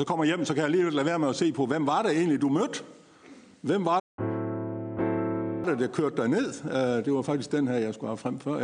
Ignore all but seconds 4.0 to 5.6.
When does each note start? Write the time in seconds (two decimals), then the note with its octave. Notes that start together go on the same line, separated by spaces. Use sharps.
4.18 A2 F#3 C4 E4 A4
4.97 A2 F#3 C4 E4 A4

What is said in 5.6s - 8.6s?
det, der kørte dig ned? Uh, det var faktisk den her, jeg skulle have frem før.